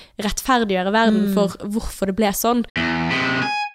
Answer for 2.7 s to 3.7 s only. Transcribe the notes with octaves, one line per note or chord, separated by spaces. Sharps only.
E2
C3 G#3
G#5